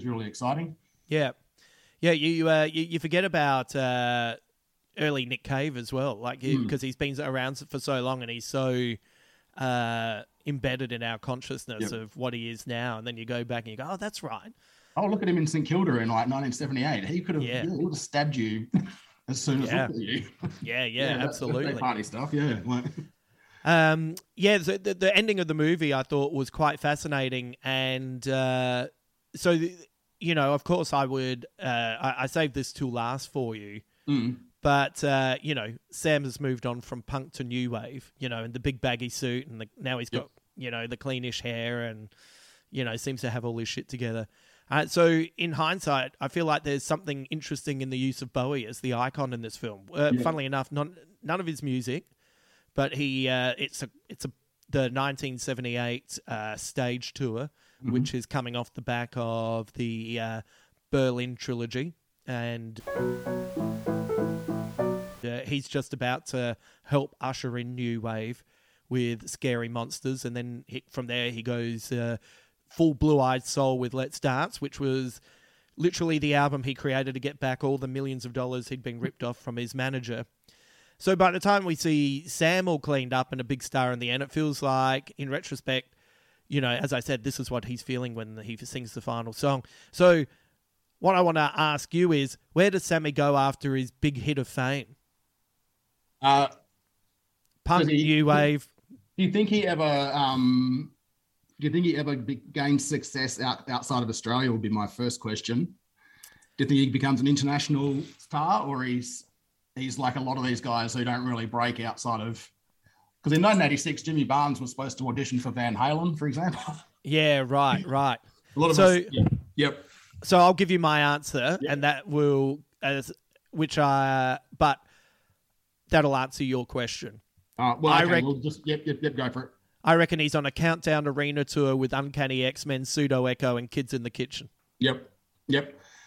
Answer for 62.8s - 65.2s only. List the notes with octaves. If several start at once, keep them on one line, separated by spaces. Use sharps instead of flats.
C#5
B2 F#3 B4
B2 F#3 C#5
A2 E3
A2 E3 B4
A4
A2 E3 B4
A2 E3
B2 F#3 D5